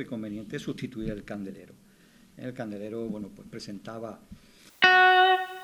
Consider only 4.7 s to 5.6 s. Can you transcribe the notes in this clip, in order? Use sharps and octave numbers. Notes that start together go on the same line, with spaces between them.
F#4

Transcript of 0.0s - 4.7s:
y conveniente sustituir el candelero. El candelero bueno, pues presentaba